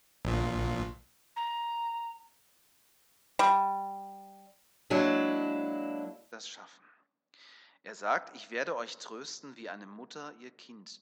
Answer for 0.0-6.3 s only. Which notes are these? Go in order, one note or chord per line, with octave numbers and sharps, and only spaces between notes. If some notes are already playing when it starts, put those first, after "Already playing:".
A#1 A#2
A#5
G3
F#3 G#3 A#3 D4 E4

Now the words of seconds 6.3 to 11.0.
das schaffen? Er sagt, ich werde euch trösten, wie eine Mutter ihr Kind